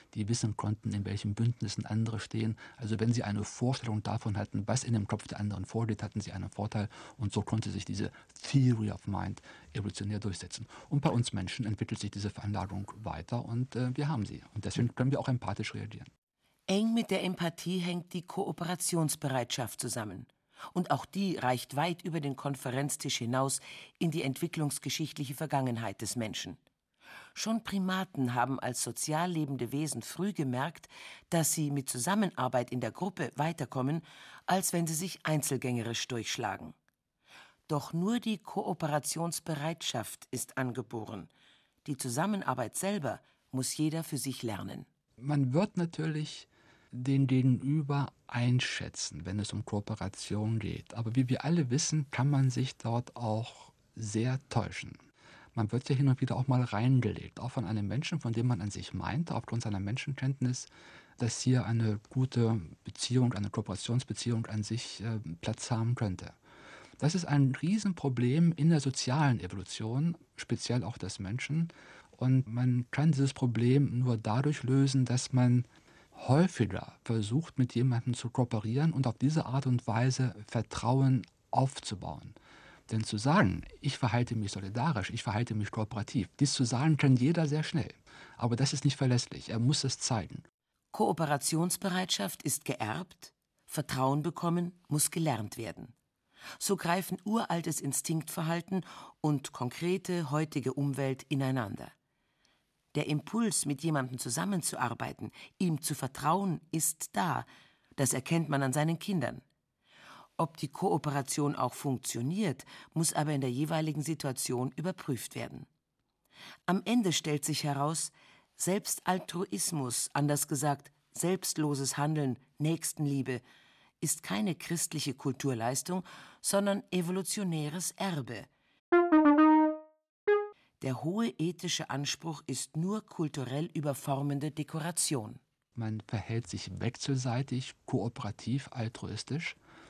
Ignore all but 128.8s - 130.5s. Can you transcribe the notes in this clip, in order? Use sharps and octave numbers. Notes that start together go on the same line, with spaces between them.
F4
D#4
D4
D#4
G#4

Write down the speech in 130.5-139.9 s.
der hohe ethische Anspruch ist nur kulturell überformende Dekoration. Man verhält sich wechselseitig, kooperativ, altruistisch.